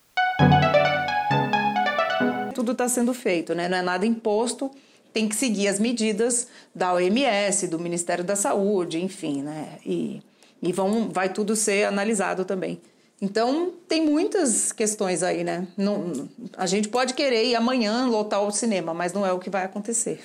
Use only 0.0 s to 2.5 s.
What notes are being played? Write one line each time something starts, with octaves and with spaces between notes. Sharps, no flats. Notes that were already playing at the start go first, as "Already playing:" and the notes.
F#5
F#2 D3 F#3 B3 G#5
F#5
E5
D5
F#5
G#5
C#3 G#3 B3 A5
G#5
F#5
D5
E5
F#5
B2 G#3 B3